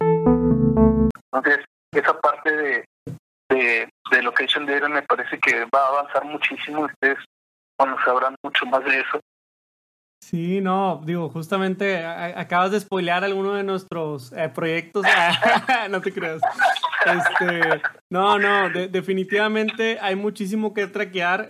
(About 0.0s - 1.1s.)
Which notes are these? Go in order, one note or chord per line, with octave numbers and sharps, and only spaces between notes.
E3 A4
C#2 B3
C#3 A3
C#2 A3